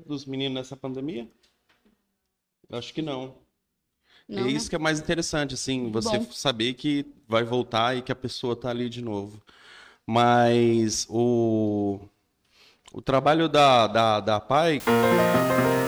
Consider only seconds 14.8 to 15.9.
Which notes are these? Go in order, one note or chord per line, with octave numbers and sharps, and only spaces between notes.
A#2 A#4
C5
F3
D#5
C3 D#5
C5
C3
A#4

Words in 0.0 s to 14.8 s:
dos meninos nessa pandemia? Eu acho que não. Não, é isso né? que é mais interessante, assim, você Bom. saber que vai voltar e que a pessoa tá ali de novo. Mas o, o trabalho da, da, da PAI,